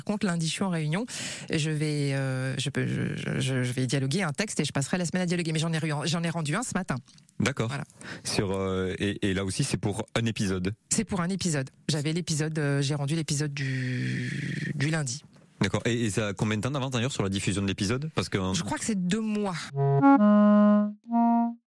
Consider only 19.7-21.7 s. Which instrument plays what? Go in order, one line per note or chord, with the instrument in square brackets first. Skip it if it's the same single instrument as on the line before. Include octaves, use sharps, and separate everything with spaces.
[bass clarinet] C#3
C#4
G#3
A#3